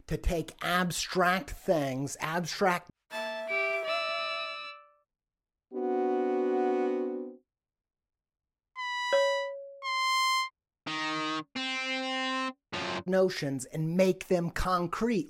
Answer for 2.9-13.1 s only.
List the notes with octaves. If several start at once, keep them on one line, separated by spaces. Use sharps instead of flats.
A#3 E5 A5
G4 D7
D5 E6
B3 C4 D4 F#4
B5
C#5
C6
D#3
C4
F#2 F3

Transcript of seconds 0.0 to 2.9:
to take abstract things, abstract